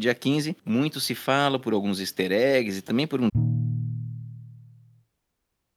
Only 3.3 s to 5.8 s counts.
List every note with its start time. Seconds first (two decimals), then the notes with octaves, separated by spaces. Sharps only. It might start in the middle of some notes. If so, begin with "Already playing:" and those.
3.35 A#2 D#3